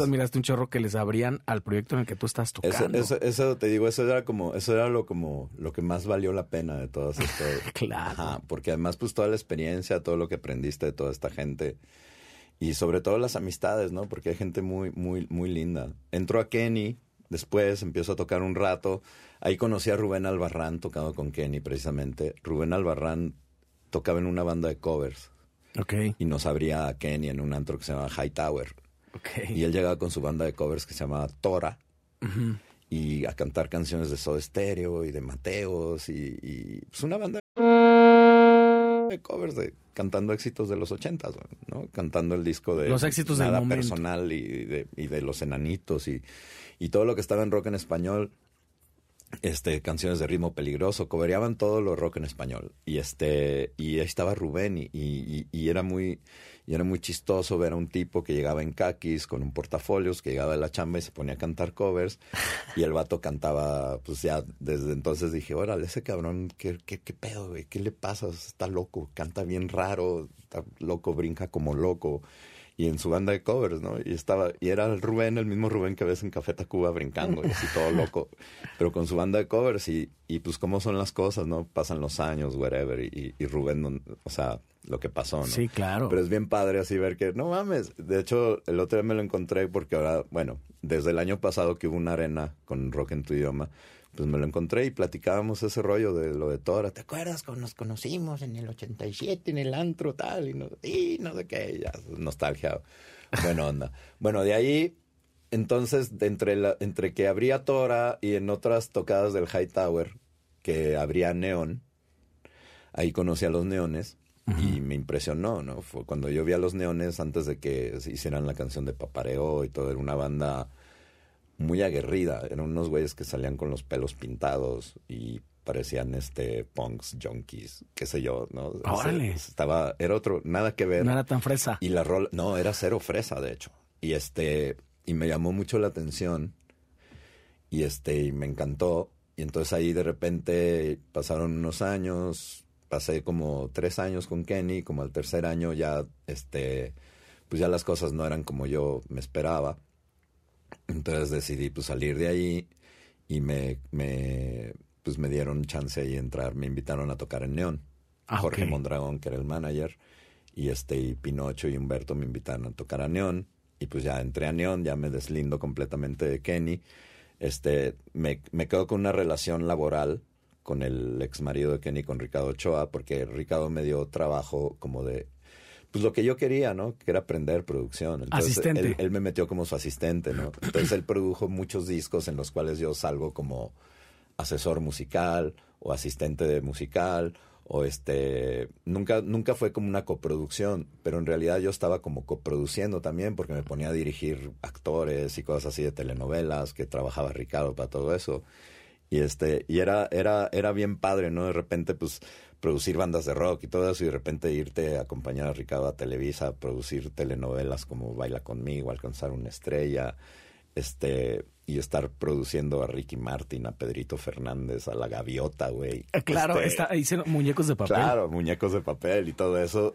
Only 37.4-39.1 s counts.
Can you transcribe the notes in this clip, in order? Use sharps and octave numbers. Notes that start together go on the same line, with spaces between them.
A#3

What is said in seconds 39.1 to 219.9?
de covers de cantando éxitos de los ochentas, ¿no? Cantando el disco de Los éxitos nada personal y de, y de los enanitos y, y todo lo que estaba en rock en español este canciones de ritmo peligroso cobereaban todo lo rock en español. Y este y ahí estaba Rubén y, y- y era muy y era muy chistoso ver a un tipo que llegaba en caquis con un portafolios que llegaba de la chamba y se ponía a cantar covers y el vato cantaba pues ya desde entonces dije órale ese cabrón qué, qué, qué pedo güey qué le pasa está loco canta bien raro está loco brinca como loco y en su banda de covers, ¿no? Y estaba, y era el Rubén, el mismo Rubén que ves en Café Tacuba brincando, y así todo loco, pero con su banda de covers y, y pues cómo son las cosas, ¿no? Pasan los años, whatever, y, y- Rubén, o sea, lo que pasó, ¿no? Sí, claro. Pero es bien padre así ver que, no mames, de hecho, el otro día me lo encontré porque ahora, bueno, desde el año pasado que hubo una arena con rock en tu idioma, pues me lo encontré y platicábamos ese rollo de lo de Tora, ¿te acuerdas cuando nos conocimos en el 87 en el antro tal y no, y no sé qué, ya, nostalgia, buena onda. Bueno, de ahí, entonces, de entre, la, entre que abría Tora y en otras tocadas del High Tower, que abría Neón, ahí conocí a los Neones y me impresionó, ¿no? Fue cuando yo vi a los Neones antes de que hicieran la canción de Papareo y todo, era una banda muy aguerrida, eran unos güeyes que salían con los pelos pintados y parecían este punks, junkies, qué sé yo, ¿no? Órale. Estaba, era otro, nada que ver. No era tan fresa. Y la rola, no, era cero fresa, de hecho. Y este, y me llamó mucho la atención. Y este, y me encantó. Y entonces ahí de repente pasaron unos años, pasé como tres años con Kenny, como al tercer año ya, este, pues ya las cosas no eran como yo me esperaba. Entonces decidí pues salir de ahí y me, me, pues me dieron chance ahí de entrar, me invitaron a tocar en Neón. Ah, Jorge. Mondragón, que era el manager, y este, y Pinocho y Humberto me invitaron a tocar a Neón, y pues ya entré a Neón, ya me deslindo completamente de Kenny, este, me, me quedo con una relación laboral con el ex marido de Kenny, con Ricardo Ochoa, porque Ricardo me dio trabajo como de, pues lo que yo quería, ¿no? Que era aprender producción. Entonces, Asistente. Él, él me metió como su asistente, ¿no? Entonces él produjo muchos discos en los cuales yo salgo como asesor musical o asistente de musical o este nunca nunca fue como una coproducción pero en realidad yo estaba como coproduciendo también porque me ponía a dirigir actores y cosas así de telenovelas que trabajaba Ricardo para todo eso y este y era era era bien padre no de repente pues producir bandas de rock y todo eso y de repente irte a acompañar a Ricardo a Televisa a producir telenovelas como Baila conmigo alcanzar una estrella este y estar produciendo a Ricky Martin, a Pedrito Fernández, a la Gaviota, güey. Ah, Claro, Este, está, hicieron muñecos de papel. Claro, muñecos de papel y todo eso.